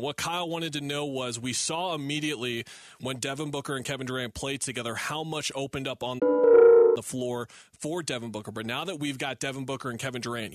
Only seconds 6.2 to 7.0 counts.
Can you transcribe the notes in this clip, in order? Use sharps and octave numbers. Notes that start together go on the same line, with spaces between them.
D4 B4
A#4
F#4 A4